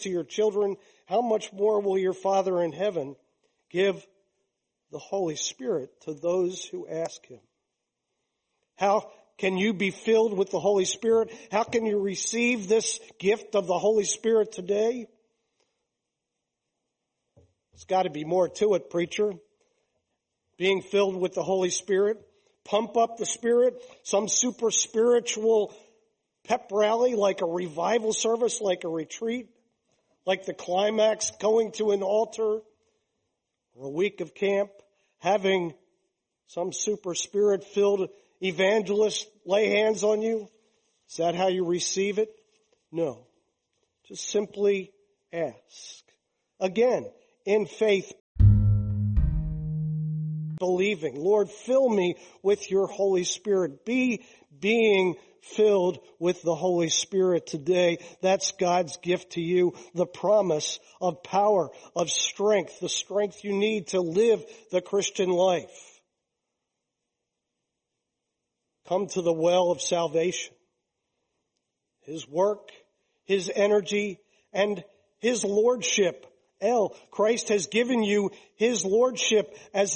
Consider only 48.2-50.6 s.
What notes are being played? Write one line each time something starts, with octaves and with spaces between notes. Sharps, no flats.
G#2
D#3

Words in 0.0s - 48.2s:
to your children, how much more will your Father in heaven give the Holy Spirit to those who ask him? How can you be filled with the Holy Spirit? How can you receive this gift of the Holy Spirit today? There's got to be more to it, preacher being filled with the Holy Spirit, pump up the Spirit, some super spiritual pep rally like a revival service, like a retreat, like the climax going to an altar, or a week of camp, having some super spirit filled evangelist lay hands on you? Is that how you receive it? No. Just simply ask. Again, in faith